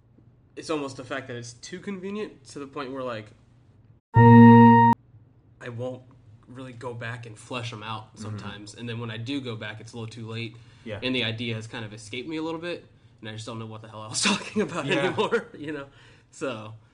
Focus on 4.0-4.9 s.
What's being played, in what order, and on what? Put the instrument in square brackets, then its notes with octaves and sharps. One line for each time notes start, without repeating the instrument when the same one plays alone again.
[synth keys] A#2 [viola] A#3 [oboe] A#5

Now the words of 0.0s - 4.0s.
it's almost the fact that it's too convenient to the point where like